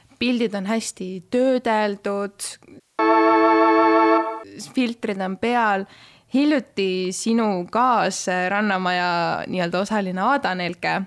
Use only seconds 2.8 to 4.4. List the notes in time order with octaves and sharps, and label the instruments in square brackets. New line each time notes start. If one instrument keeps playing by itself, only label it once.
[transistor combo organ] E4 A4 C#6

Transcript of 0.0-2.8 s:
pildid on hästi töödeldud,